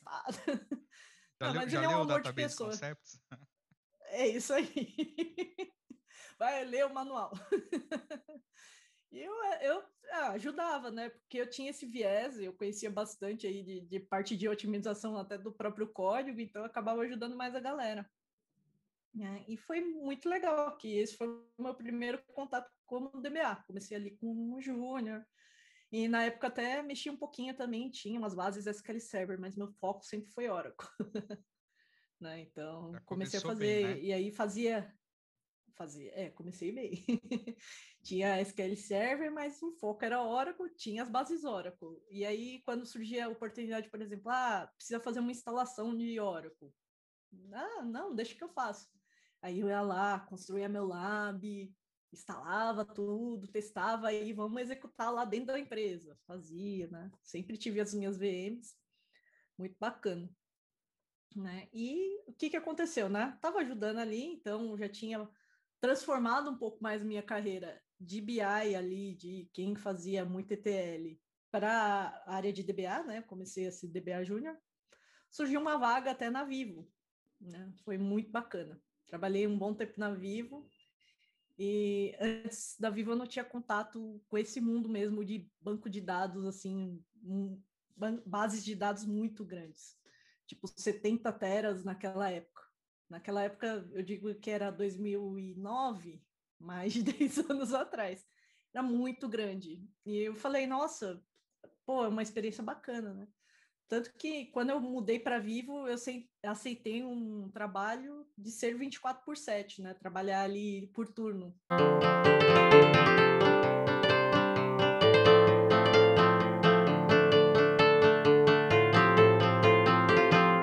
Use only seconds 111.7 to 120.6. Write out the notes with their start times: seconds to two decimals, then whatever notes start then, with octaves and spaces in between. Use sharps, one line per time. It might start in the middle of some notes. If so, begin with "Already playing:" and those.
Already playing: F3 C4
111.78 D3
112.01 F3 C4
112.24 D3 G4
112.40 A4
112.48 F3 C4
112.55 F4
112.71 D3 A4
112.82 A4
112.94 F3 C4 F4
113.06 G4
113.17 C3 A4
113.40 G3 D4
113.63 C3
113.87 G3 D4
114.03 D5
114.09 C3 C5
114.32 G3 D4
114.56 C3
114.79 G3 D4
115.01 A2 D5
115.14 C5
115.25 F3 A3 C4 D5
115.47 A2
115.70 F3 A3 C4
115.85 D5
115.93 A2 F5
116.16 F3 A3 C4
116.40 A2
116.63 F3 A3 C4
116.87 D3
117.09 A3 D4
117.32 D3 D5
117.55 A3 D4
117.79 D3 A4
118.02 A3 D4
118.25 D3
118.47 A3 D4
118.70 A2 F4
118.93 F3 C4 G4
119.17 A2 A4
119.40 F3 C4
119.63 A2 F4
119.86 F3 C4
120.09 A2 G4
120.17 F4
120.31 F3 C4 F4